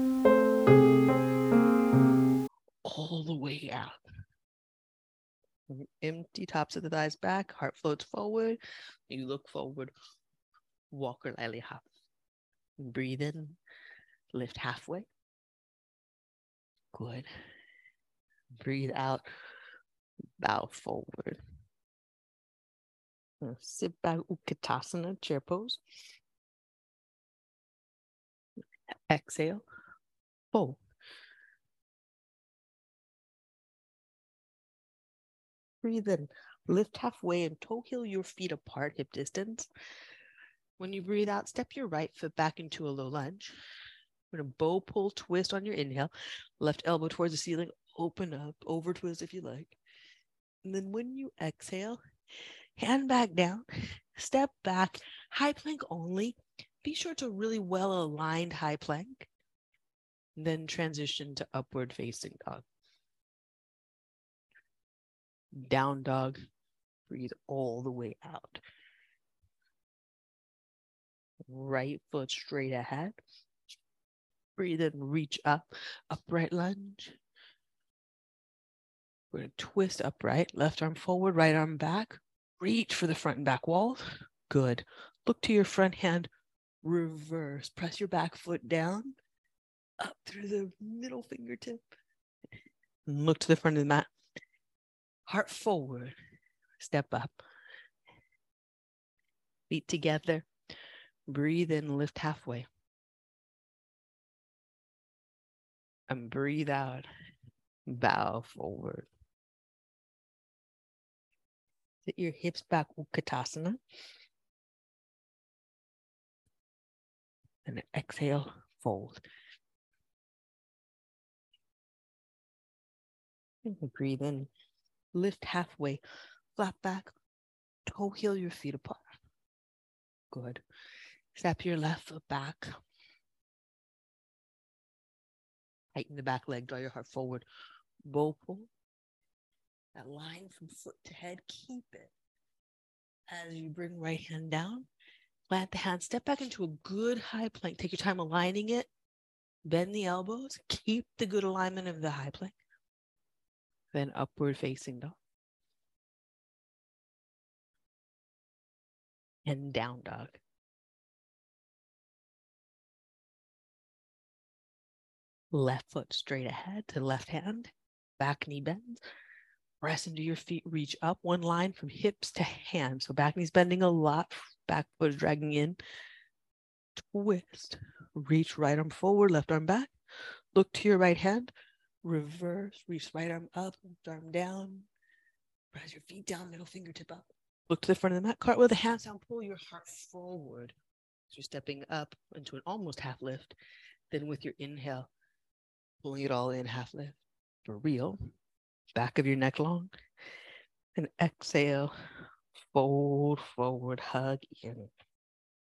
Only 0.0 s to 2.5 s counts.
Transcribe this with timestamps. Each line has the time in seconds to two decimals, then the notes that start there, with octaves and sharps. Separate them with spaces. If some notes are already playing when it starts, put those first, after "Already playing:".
Already playing: C4
0.25 A3 C5
0.67 C3 G#4
1.08 C4
1.52 A#3
1.93 C3